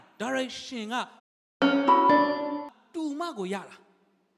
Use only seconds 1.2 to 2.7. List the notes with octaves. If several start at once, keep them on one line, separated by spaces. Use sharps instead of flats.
C#4
E4 F#4 B5
D4 D5